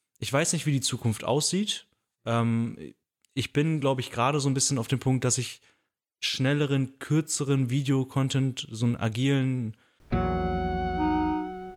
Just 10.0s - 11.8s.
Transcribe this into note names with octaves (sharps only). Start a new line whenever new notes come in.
A#1 E2 A#2 F#3 F#5
D#4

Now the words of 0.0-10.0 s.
Ich weiß nicht, wie die Zukunft aussieht. Ähm, ich bin, glaube ich, gerade so ein bisschen auf dem Punkt, dass ich schnelleren, kürzeren Video-Content, so einen agilen